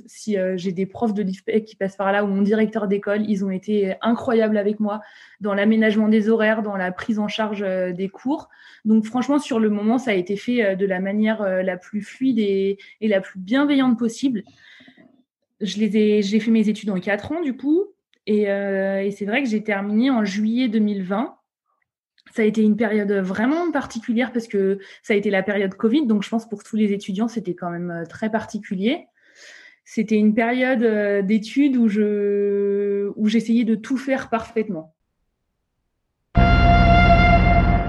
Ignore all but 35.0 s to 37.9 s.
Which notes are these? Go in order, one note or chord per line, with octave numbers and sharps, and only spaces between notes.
F1 B1 F5